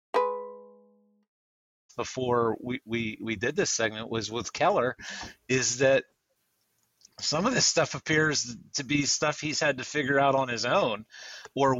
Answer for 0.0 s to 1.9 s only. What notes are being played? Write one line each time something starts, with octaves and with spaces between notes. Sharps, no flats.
G#3 B4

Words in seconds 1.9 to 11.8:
before we, we, we did this segment was with Keller, is that some of this stuff appears to be stuff he's had to figure out on his own or